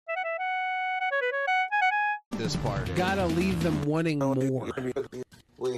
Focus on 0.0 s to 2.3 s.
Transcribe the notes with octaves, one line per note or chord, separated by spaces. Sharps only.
E5
F#5
E5
F#5
F#5
C#5
B4
C#5
F#5
G#5
F#5
G#5